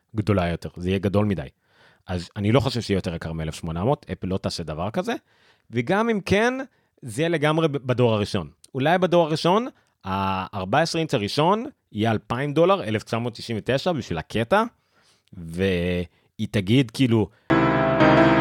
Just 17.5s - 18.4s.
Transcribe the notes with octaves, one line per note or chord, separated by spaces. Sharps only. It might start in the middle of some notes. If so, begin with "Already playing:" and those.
Already playing: C#2 C3 D#3 E4
C#2 C3 D#3 D#4
E4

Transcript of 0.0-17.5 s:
גדולה יותר, זה יהיה גדול מדי. אז אני לא חושב שיהיה יותר יקר מ-1800, אפל לא תעשה דבר כזה, וגם אם כן, זה יהיה לגמרי בדור הראשון. אולי בדור הראשון, ה-14 אינץ' הראשון יהיה 2,000 דולר, 1999 בשביל הקטע. והיא תגיד כאילו,